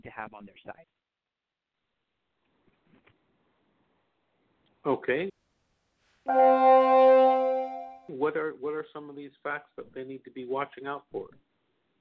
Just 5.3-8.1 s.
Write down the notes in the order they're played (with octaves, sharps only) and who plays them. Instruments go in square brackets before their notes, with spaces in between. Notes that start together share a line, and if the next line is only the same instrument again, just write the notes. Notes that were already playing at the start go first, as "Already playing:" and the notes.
[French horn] C4 [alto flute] C5 [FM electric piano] F5 G5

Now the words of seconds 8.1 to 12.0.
what are what are some of these facts that they need to be watching out for?